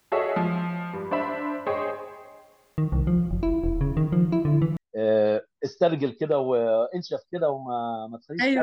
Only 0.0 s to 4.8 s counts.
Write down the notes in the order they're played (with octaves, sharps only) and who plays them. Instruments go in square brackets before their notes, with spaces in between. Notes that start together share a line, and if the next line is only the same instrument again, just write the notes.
[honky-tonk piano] F#4 G#4 A4 C#5 D#5 E5
F3
G2
D4 C5 E5 B5
G#4 C5 C#5 D#5 G5
[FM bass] D#3
C2
F3
F#1
E4
E1
C#3
D#3
F3
E4
D3
E3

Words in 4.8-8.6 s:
آه، استرجل كده وانشف كده وما ما تخليش أيوه.